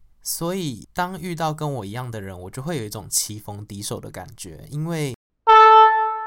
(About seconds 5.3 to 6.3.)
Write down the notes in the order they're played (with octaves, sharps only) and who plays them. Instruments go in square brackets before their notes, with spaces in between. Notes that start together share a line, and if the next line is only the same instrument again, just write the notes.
[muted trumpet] A4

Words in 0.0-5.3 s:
所以当遇到跟我一样的人，我就会有一种棋逢敌手的感觉，因为